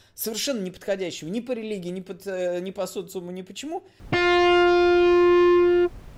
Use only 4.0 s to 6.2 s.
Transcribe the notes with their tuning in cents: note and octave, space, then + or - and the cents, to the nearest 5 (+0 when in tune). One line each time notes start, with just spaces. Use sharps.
F4 +15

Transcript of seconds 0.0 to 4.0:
Совершенно неподходящего ни по религии, ни по, э, ни по социуму, ни почему.